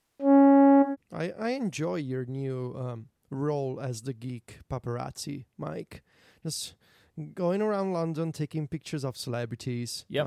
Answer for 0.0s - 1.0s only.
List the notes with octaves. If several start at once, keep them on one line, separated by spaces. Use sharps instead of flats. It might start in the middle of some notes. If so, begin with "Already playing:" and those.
C#4